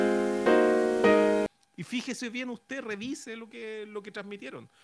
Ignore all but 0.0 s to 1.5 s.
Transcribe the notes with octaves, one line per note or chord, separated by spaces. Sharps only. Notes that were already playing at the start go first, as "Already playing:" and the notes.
Already playing: G#3 C4 F4
A#3 D#4 F#4 C5
G#3 D#4 A#4 D#5